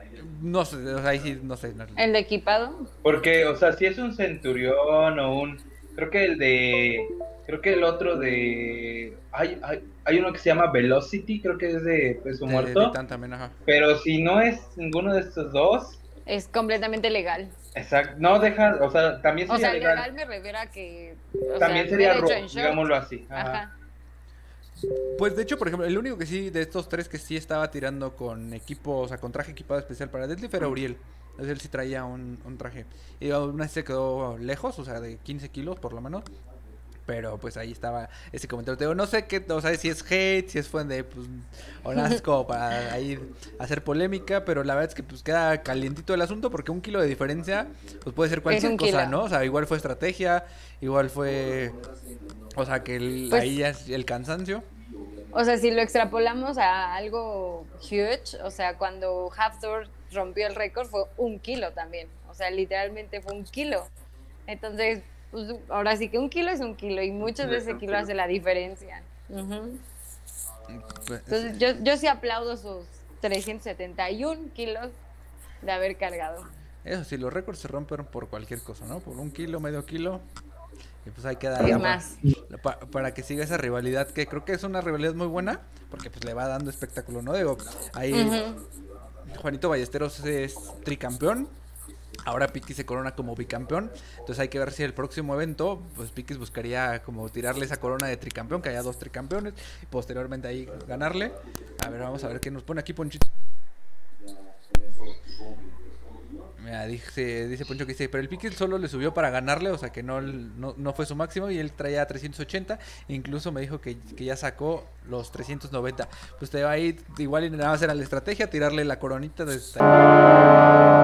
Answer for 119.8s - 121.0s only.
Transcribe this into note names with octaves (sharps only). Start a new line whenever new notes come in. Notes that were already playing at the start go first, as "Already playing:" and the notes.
Already playing: F2 D3 G#3
D4 F4
C4 D#4
D4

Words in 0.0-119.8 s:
No sé, o sea, ahí sí, no sé. no- El de equipado. Porque, o sea, si es un centurión o un... Creo que el de... Creo que el otro de... Hay, hay, hay uno que se llama Velocity, creo que es de peso de- muerto. de Titán también, ajá. Pero si no es ninguno de estos dos... Es completamente legal. Exacto. No deja... O sea, también O sería sea, legal. legal me refiero a que. o también sea, sería short. digámoslo así. Ajá. Ajá. Pues de hecho, por ejemplo, el único que sí, de estos tres que sí estaba tirando con equipo, o sea, con traje equipado especial para Deadlift era Uriel. Entonces él sí traía un, un traje. Y aún así se quedó lejos, o sea, de 15 kilos por lo menos. Pero pues ahí estaba ese comentario. Te digo, no sé qué, o sea, si es hate, si es fue de, pues, es como para ahí hacer polémica. Pero la verdad es que pues queda calientito el asunto porque un kilo de diferencia, pues puede ser cualquier cosa, kilo. ¿no? O sea, igual fue estrategia, igual fue, o sea, que el, Pues- ahí ya es el cansancio. O sea, si lo extrapolamos a algo huge, o sea, cuando Hafthor rompió el récord fue un kilo también. O sea, literalmente fue un kilo. Entonces, pues, ahora sí que un kilo es un kilo y muchas veces ese kilo hace la diferencia. Pues, Entonces, yo, yo sí aplaudo sus 371 kilos de haber cargado. Eso sí, los récords se rompen por cualquier cosa, ¿no? Por un kilo, medio kilo. Y pues queda Es ya más. pa- pa- para que siga esa rivalidad, que creo que es una rivalidad muy buena, porque pues le va dando espectáculo, ¿no? Digo, ahí Ujú. Juanito Ballesteros es tricampeón. Ahora Piquis se corona como bicampeón. Entonces hay que ver si el próximo evento, pues Piquis buscaría como tirarle esa corona de tricampeón, que haya dos tricampeones, y posteriormente ahí ganarle. A ver, vamos a ver qué nos pone aquí Ponchito. Mira, dice, dice Poncho que dice, pero el Piquis solo le subió para ganarle, o sea que no, no, no fue su máximo y él traía 380, incluso me dijo que, que ya sacó los 390. Pues te va ahí, igual y nada más era la estrategia, tirarle la coronita, desde